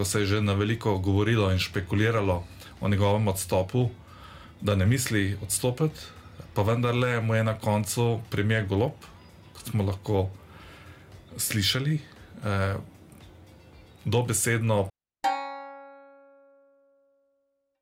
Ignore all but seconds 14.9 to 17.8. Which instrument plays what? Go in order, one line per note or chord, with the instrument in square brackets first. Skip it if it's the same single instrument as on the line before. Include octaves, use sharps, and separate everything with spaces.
[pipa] C#4 G5 A#5